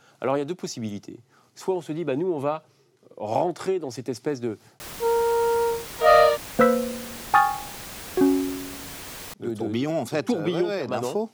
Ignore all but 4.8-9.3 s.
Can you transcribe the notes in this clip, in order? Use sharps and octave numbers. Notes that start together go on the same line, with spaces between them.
A#4
A#4 D5 D#5 F5
A#3 B4 C5 E6 B6
G5 G#5 C#6 D#6 F6 A6
C#4 F#4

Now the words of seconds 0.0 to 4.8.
Alors il y a deux possibilités. Soit on se dit, bah, nous, on va rentrer dans cette espèce de,